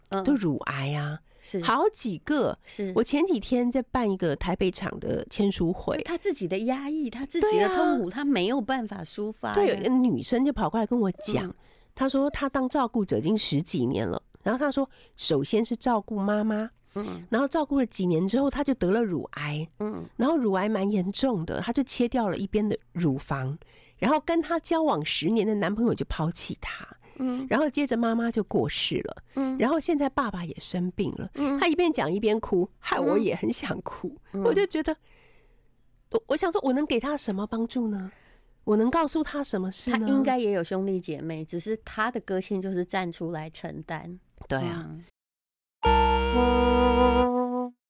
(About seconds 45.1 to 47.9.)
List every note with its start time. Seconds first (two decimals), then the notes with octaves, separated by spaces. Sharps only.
45.84 C2 A#4 A5 A#5
46.32 B3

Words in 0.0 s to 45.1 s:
都乳癌啊，是。好几个。是。我前几天在办一个台北场的签书会，他自己的压抑，他自己的痛苦，他没有办法抒发。对，有一个女生就跑过来跟我讲，她说她当照顾者已经十几年了，然后她说，首先是照顾妈妈，嗯，然后照顾了几年之后，她就得了乳癌，嗯，然后乳癌蛮严重的，她就切掉了一边的乳房。然后跟他交往十年的男朋友就抛弃他，嗯，然后接着妈妈就过世了，嗯，然后现在爸爸也生病了，嗯，他一边讲一边哭，害我也很想哭，我就觉得，我我想说，我能给他什么帮助呢？我能告诉他什么事呢？他应该也有兄弟姐妹，只是他的个性就是站出来承担，对啊，